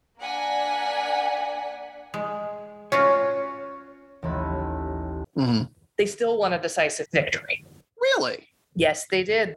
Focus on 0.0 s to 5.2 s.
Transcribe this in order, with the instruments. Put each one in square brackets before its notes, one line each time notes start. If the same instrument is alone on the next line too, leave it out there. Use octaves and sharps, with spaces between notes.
[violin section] A#3 D4 F#5 G#5 B6
[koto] G#3
[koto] C#4 F4 F#4 [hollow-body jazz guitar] C#5
[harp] A1 D#2 B5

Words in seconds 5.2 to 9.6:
Mhm. they still won a decisive victory. Really? Yes, they did.